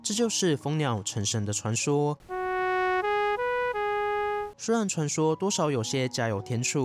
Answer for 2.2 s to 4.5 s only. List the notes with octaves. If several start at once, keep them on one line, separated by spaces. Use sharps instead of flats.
F#4
G#4
B4
G#4